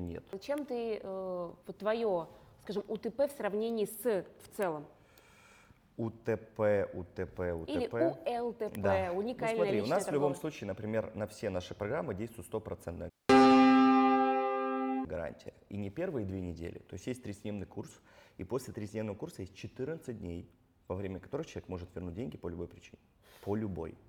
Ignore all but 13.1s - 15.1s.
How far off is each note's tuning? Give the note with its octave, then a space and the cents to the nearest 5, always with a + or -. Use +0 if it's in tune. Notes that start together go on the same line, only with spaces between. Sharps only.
C4 +0 G4 +30